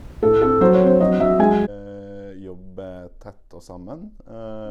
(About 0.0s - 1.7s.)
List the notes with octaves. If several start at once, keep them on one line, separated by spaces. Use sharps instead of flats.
A2 A4
C4 A4
F#3 C5
C#5
C4
C5
F#3 D#5
F#3 E5
G#3 G#5